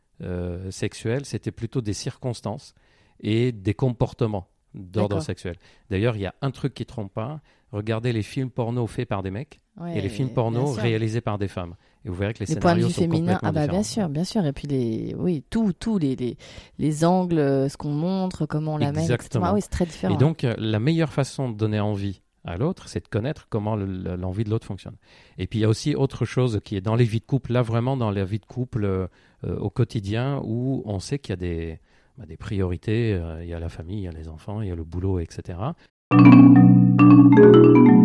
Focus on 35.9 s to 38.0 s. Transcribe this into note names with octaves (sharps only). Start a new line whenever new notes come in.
B2 F#3 D4
C#4
B3
C#4
B2 F#3
B2 F#3 D4
C#4
A3
G#4
B2 F#3 F#4
E4
D4
B3
C#3 F#3 A3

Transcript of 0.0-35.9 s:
euh, sexuelles, c'était plutôt des circonstances et des comportements d'ordre sexuel. D'ailleurs, il y a un truc qui trompe pas. Regardez les films porno faits par des mecs Ouais, et les films porno réalisés par des femmes. Et vous verrez que les, les scénarios sont complètement ah bah bien sûr, bien sûr. Et puis les, oui, tout, tout les, les, les angles, euh, ce qu'on montre, comment on l'amène, etc. Exactement. Ah oui, c'est très différent. Et donc, euh, la meilleure façon de donner envie à l'autre, c'est de connaître comment le- le- l'envie de l'autre fonctionne. Et puis, il y a aussi autre chose qui est dans les vies de couple, là vraiment dans la vie de couple euh, au quotidien, où on sait qu'il y a des, bah, des priorités, euh, il y a la famille, il y a les enfants, il y a le boulot, etc.